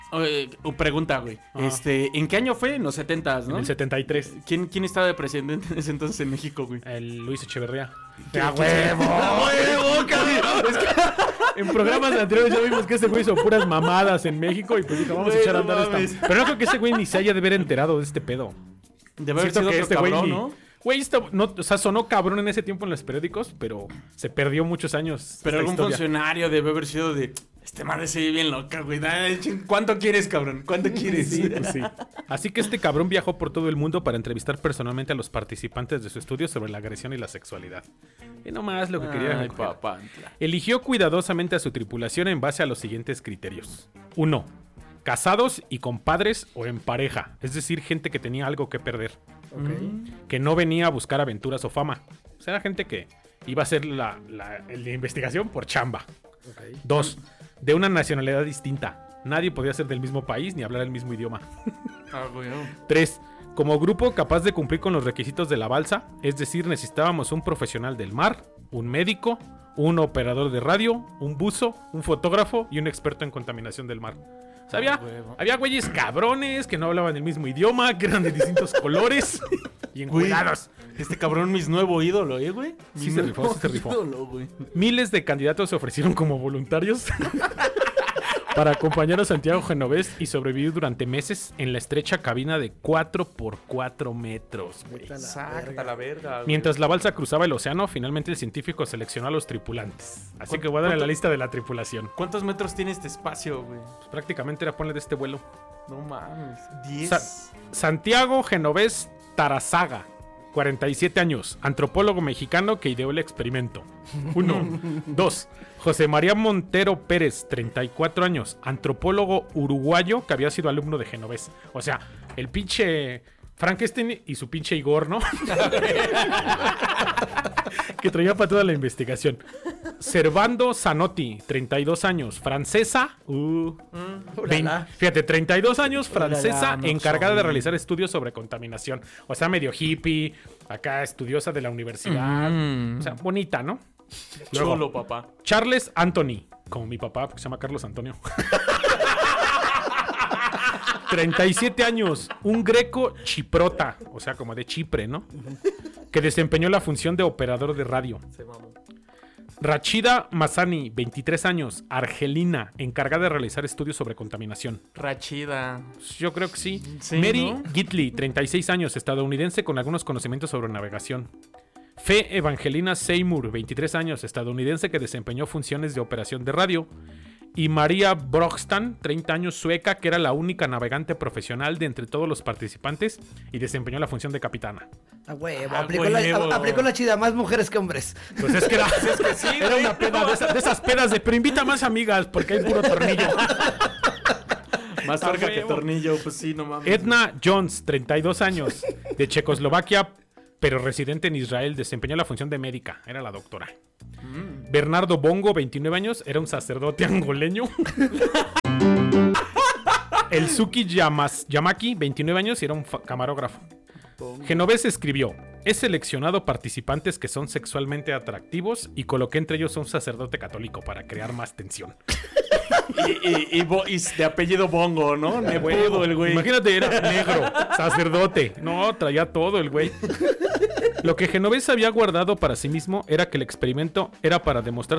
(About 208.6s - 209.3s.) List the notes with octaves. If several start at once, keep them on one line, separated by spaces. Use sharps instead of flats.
C3
G3 D4 G4
C3
G3 D4 G4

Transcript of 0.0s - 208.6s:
Eh, pregunta, güey. Este, ¿en qué año fue? En los 70 En ¿no? el 73. ¿Quién, ¿Quién estaba de presidente en ese entonces en México, güey? El Luis Echeverría. ¡A huevo! huevo, cabrón! En programas anteriores ya vimos que ese güey hizo puras mamadas en México y pues dijo, vamos a echar a andar esta. Pero no creo que ese güey ni se haya de haber enterado de este pedo. Debe haber sido que este güey ni- ¿no? Güey, esto no, o sea, sonó cabrón en ese tiempo en los periódicos, pero se perdió muchos años. Pero algún historia. funcionario debe haber sido de... Este madre se ve bien loca, güey. ¿Cuánto quieres, cabrón? ¿Cuánto quieres? Sí, pues sí. Así que este cabrón viajó por todo el mundo para entrevistar personalmente a los participantes de su estudio sobre la agresión y la sexualidad. Y no más lo que quería. Ay, papá. Eligió cuidadosamente a su tripulación en base a los siguientes criterios. 1. Casados y con padres o en pareja, es decir, gente que tenía algo que perder, que no venía a buscar aventuras o fama. O sea, era gente que iba a hacer la, la- la investigación por chamba. Ok. 2. De una nacionalidad distinta. Nadie podía ser del mismo país ni hablar el mismo idioma. Ah. 3. Como grupo capaz de cumplir con los requisitos de la balsa, es decir, necesitábamos un profesional del mar, un médico, un operador de radio, un buzo, un fotógrafo y un experto en contaminación del mar. O sea, había, Ah, huevo. había güeyes cabrones que no hablaban el mismo idioma, que eran de distintos colores y Güey, encuerados. Este cabrón, mis nuevo ídolo, ¿eh, güey? Sí se rifó, sí se rifó. ídolo. Miles de candidatos se ofrecieron como voluntarios. para acompañar a Santiago Genovés y sobrevivir durante meses en la estrecha cabina de 4 por 4 metros. güey. La Exacta verga. la verga. güey. Mientras la balsa cruzaba el océano, finalmente el científico seleccionó a los tripulantes. Así que voy a darle la lista de la tripulación. ¿Cuántos metros tiene este espacio, güey? Pues prácticamente era ponle de este vuelo. No mames. 10. Sa- Santiago Genovés Tarazaga, 47 años, antropólogo mexicano que ideó el experimento. 1. 2. José María Montero Pérez, 34 años, antropólogo uruguayo que había sido alumno de Genovés. O sea, el pinche Frankenstein y su pinche Igor, ¿no? que traía para toda la investigación. Servando Zanotti, 32 años, francesa. uh, vein- Ulala. fíjate, 32 años, francesa, no encargada de realizar estudios sobre contaminación. O sea, medio hippie, acá estudiosa de la universidad. Mm. O sea, bonita, ¿no? Luego, Chulo, papá. Charles Anthony, como mi papá, porque se llama Carlos Antonio. 37 años, un greco chiprota, o sea, como de Chipre, ¿no? Que desempeñó la función de operador de radio. Se mamó. Rachida Mazani, 23 años, argelina, encargada de realizar estudios sobre contaminación. Rachida. Yo creo que sí. Sí, Mary ¿no? Gitley, 36 años, estadounidense con algunos conocimientos sobre navegación. Fe Evangelina Seymour, 23 años, estadounidense que desempeñó funciones de operación de radio. Y María Brockstan, 30 años, sueca, que era la única navegante profesional de entre todos los participantes y desempeñó la función de capitana. A huevo, A aplicó, huevo. La, aplicó la chida, más mujeres que hombres. Pues es que era, era una peda de, esa- de esas pedas de, pero invita más amigas porque hay puro tornillo. Más cerca que tornillo, pues sí, no mames. Edna Jones, 32 años, de Checoslovaquia, pero residente en Israel, desempeñó la función de médica, era la doctora. Bernardo Bongo, 29 años, era un sacerdote angoleño.